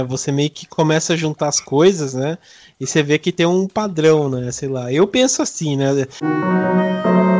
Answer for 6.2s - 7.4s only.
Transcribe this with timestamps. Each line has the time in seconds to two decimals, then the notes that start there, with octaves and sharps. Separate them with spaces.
6.21 D#3 F#4
6.42 F#3
6.49 D#4
6.64 F#3
6.77 D#5
7.04 F#3 A3 C5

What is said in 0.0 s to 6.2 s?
Você meio que começa a juntar as coisas, né? E você vê que tem um padrão, né? Sei lá. Eu penso assim, né?